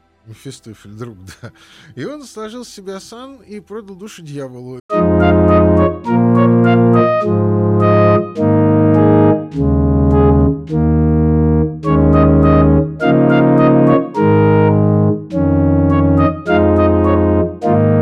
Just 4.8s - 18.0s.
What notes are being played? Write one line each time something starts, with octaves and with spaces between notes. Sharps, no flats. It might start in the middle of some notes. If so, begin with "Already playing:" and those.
F2 F3 G#3 D#4 D#5
F5
D#5
C#5
A#2 F3 A#3 A#4
C#5
F5
D#5
G#2 F3 G#3
D#5
G#2 D#3 A#3 D#4
G#4
D#2 C#3 G#3
G#4
D#2 D#3 A#3
D#2 D#3 G#3 C#4 C#5
D#5
D#5
C#3 F3 A#3 D#4 F5
F5
D#5
C#5
G#2 D#3 G#3 A#4
F2 D#3 C#4
C#5
D#5
F2 F3 G#3 D#4 F5
D#5
C#5
G#2 D#3 A#3 D#4 F4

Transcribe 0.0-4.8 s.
Мефистофель, друг, да. И он сложил себя сан и продал душу дьяволу.